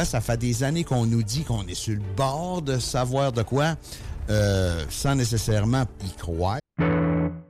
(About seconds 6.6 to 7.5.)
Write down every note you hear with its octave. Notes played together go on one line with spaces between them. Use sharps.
E2 E3 D4 A4 B4 C#5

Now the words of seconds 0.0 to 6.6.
Ça fait des années qu'on nous dit qu'on est sur le bord de savoir de quoi, euh, sans nécessairement y croire.